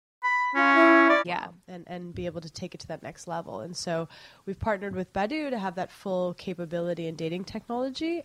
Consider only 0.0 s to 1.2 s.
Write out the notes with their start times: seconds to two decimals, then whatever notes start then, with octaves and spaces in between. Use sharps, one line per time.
0.24 B5
0.55 C#4 F4
0.75 E4
1.10 D5